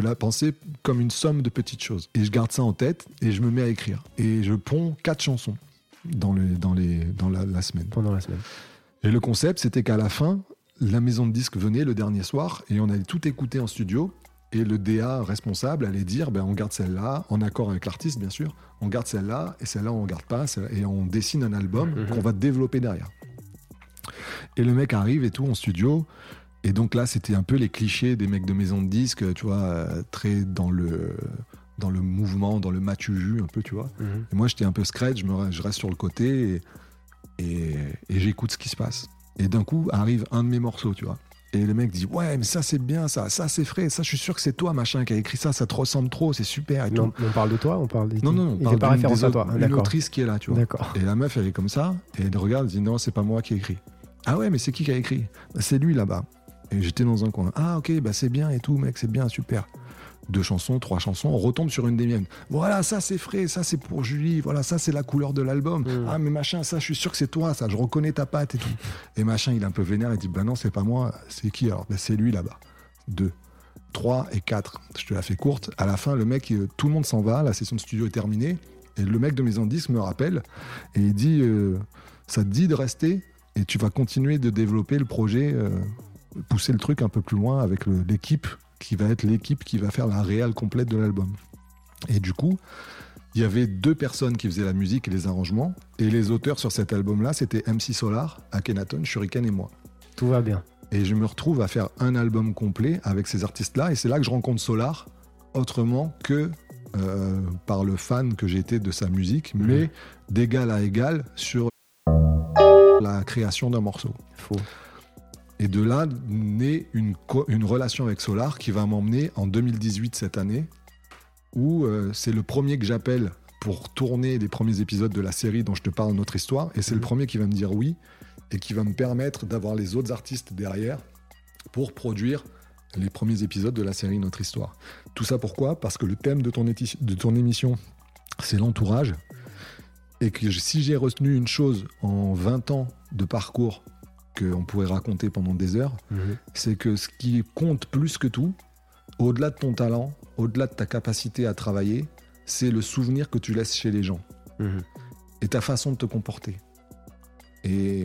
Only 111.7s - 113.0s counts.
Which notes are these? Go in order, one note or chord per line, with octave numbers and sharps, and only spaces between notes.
D#2
G4 D5 D#5 G#5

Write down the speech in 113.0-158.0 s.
la création d'un morceau. Faux. Et de là naît une, relation avec Solar qui va m'emmener en 2018 cette année, où euh, c'est le premier que j'appelle pour tourner les premiers épisodes de la série dont je te parle, Notre Histoire. Et c'est le Mhm. premier qui va me dire oui et qui va me permettre d'avoir les autres artistes derrière pour produire les premiers épisodes de la série Notre Histoire. Tout ça pourquoi? Parce que le thème de ton, éti- de ton émission, c'est l'entourage. Et que si j'ai retenu une chose en 20 ans de parcours qu'on pourrait raconter pendant des heures, Mhm. c'est que ce qui compte plus que tout, au-delà de ton talent, au-delà de ta capacité à travailler, c'est le souvenir que tu laisses chez les gens Mhm. et ta façon de te comporter. Et